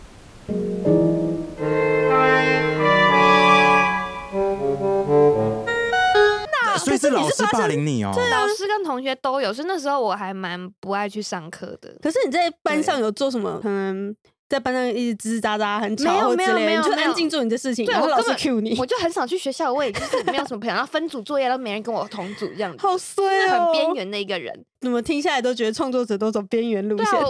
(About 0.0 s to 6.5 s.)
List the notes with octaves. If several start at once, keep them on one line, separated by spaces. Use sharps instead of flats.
F#3 G#3 A#3
E3 F3 D#4 G#4 D5
D#3 A4 C5
C4
F#3 D5 B5
D3 C#5 G#5 D6
G3
C#3
G3
D3
A2
A#4
F#5
G#4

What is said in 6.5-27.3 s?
哪！所以是老师霸凌你哦。老师跟同学都有，所以那时候我还蛮不爱去上课的。可是你在班上有做什么？可能 在班上一直吱吱喳喳很没有吵之没有类的，就没有没有安静做你的事情，对然后老师我根本 Q 你，我就很少去学校，我也就是没有什么朋友，然后分组作业都没人跟我同组，这样子，好衰哦，很边。缘的一个人。怎么听下来都觉得创作者都走边缘路线对啊，？